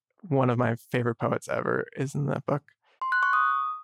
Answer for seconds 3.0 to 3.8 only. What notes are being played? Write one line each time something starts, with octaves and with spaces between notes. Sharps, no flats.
C6
F#6
C#6
D#6